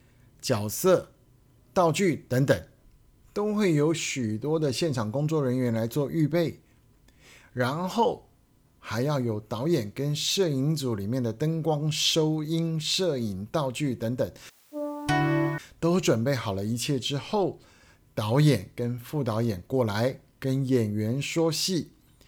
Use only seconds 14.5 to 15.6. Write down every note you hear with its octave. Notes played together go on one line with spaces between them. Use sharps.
D4
D3 E4 F#4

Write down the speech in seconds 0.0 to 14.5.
角色、道具等等，都会有许多的现场工作人员来做预备，然后还要有导演跟摄影组里面的灯光、收音、摄影道具等等，